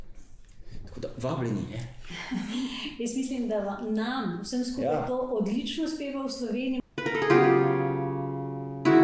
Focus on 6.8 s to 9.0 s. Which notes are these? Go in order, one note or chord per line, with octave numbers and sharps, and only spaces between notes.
B4
A#4
A4
G#4
C#3 F#3 B3 F4 G4
D#3 G#3 E4 F#4